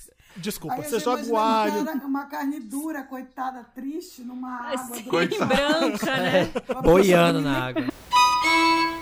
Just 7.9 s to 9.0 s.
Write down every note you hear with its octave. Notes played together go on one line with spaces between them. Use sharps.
B5 D#6
E4 C#6